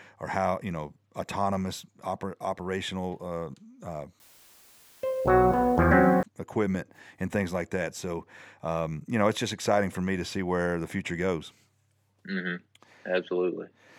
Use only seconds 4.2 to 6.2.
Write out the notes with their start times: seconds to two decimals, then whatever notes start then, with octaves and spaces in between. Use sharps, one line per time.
5.03 C5
5.26 B1 F#3 F#4
5.53 B3
5.78 E2 F3
5.91 F#3 C4 C#4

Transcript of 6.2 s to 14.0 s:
equipment and things like that. So, um, you know, it's just exciting for me to see where the future goes. Mm-hmm. Absolutely.